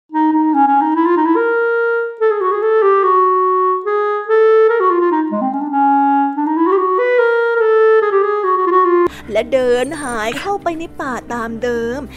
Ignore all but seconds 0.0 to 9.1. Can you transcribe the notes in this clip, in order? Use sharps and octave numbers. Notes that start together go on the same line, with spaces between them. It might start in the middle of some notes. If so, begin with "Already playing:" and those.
D#4
D#4
C#4
C#4
D#4
E4
F4
D#4
E4
A#4
A4
G#4
F#4
G#4
A4
G4
F#4
G#4
A4
A#4
F#4
F4
F4
D#4
G#3
C4
C#4
D4
C#4
D4
D#4
E4
F#4
G4
F#4
B4
A#4
A#4
A4
G#4
G4
G#4
F#4
F#4
F4
F#4
F4